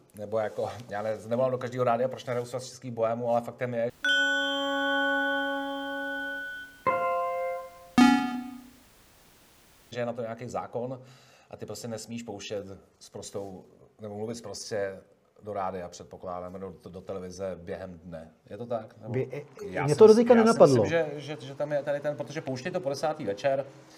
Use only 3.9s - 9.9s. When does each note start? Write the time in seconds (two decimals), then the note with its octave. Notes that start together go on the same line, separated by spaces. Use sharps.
4.04 C#4 F#6 G7
6.87 C5 F5
7.98 B3 C#4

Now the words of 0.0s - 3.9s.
Nebo jako, já ne, nevolám do každého rádia, proč nehraju český bohému, ale faktem je,